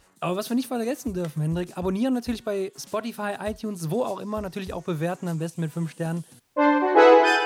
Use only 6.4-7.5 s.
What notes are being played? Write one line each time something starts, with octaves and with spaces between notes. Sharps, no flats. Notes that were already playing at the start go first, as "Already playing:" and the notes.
D4 C5
F#4
E4 G#4 A4 B4 E5 F#5
F#6 G6 A6 D#7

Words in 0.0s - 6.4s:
Aber was wir nicht vergessen dürfen, Hendrik, abonnieren natürlich bei Spotify, iTunes, wo auch immer, natürlich auch bewerten, am besten mit 5 Sternen